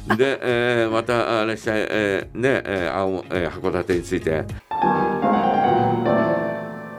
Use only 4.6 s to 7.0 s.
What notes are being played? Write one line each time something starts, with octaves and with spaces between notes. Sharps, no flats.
A5
D#3 G3 B3 G#5
D#3 G#3 C4 F5
F#5
G5
G5
A#2 F#3 B3 F#5
E3 A3 C4 D5